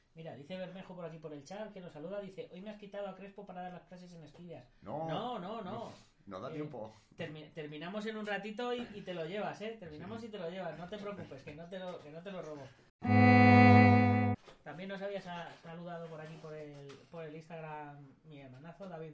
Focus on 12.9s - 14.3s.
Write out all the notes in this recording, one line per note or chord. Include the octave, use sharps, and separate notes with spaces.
G#2 B3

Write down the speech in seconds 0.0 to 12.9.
Mira, dice Bermejo por aquí por el chat que nos saluda. Dice: Hoy me has quitado a Crespo para dar las clases en esquillas. No, no, no. no. No da Eh, tiempo. termi- terminamos en un ratito y, y te lo llevas, ¿eh? Terminamos y te lo llevas. No te preocupes, que no te lo, que no te lo robo.